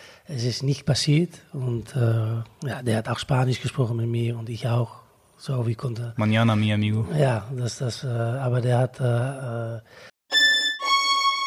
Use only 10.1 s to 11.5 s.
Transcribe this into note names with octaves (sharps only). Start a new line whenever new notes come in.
A6
C#6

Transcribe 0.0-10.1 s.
es ist nicht passiert. Und äh, ja, der hat auch Spanisch gesprochen mit mir und ich auch so wie konnte. Mañana, mi amigo. Ja, das, das, äh, aber der hat äh, äh